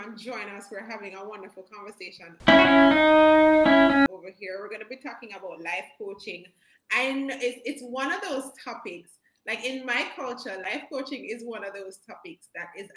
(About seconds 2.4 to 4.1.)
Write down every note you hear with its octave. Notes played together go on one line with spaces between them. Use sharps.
C#4 E4
F#4
C#4 E4
D#4
C#4 E4
C#4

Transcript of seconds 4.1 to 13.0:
over here. We're going to be talking about life coaching. And it's, it's one of those topics, like in my culture, life coaching is one of those topics that is